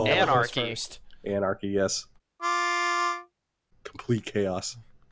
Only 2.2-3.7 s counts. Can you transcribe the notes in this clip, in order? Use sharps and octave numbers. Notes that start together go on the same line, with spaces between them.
F4 D6